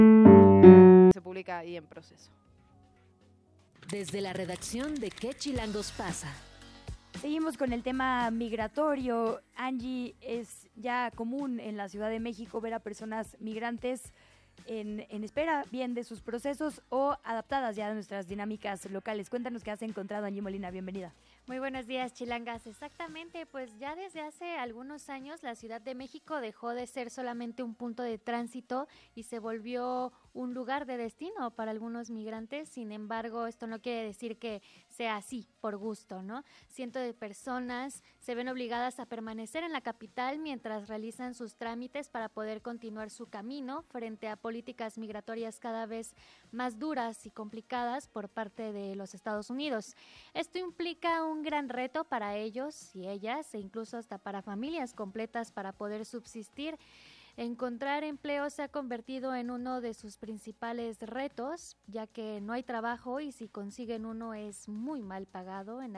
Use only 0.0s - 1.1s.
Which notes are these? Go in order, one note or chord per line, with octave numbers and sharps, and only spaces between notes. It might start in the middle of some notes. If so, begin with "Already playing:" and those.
Already playing: A3
G2
F#3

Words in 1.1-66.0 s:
se publica ahí en proceso. Desde la redacción de ¿Qué Chilangos pasa? Seguimos con el tema migratorio. Angie, es ya común en la Ciudad de México ver a personas migrantes en, en, espera bien de sus procesos o adaptadas ya a nuestras dinámicas locales. Cuéntanos qué has encontrado, Angie Molina. Bienvenida. Muy buenos días, Chilangas. Exactamente, pues ya desde hace algunos años la Ciudad de México dejó de ser solamente un punto de tránsito y se volvió un lugar de destino para algunos migrantes. Sin embargo, esto no quiere decir que sea así por gusto, ¿no? Cientos de personas se ven obligadas a permanecer en la capital mientras realizan sus trámites para poder continuar su camino frente a políticas migratorias cada vez más duras y complicadas por parte de los Estados Unidos. Esto implica un gran reto para ellos y ellas e incluso hasta para familias completas para poder subsistir. Encontrar empleo se ha convertido en uno de sus principales retos, ya que no hay trabajo y si consiguen uno es muy mal pagado, en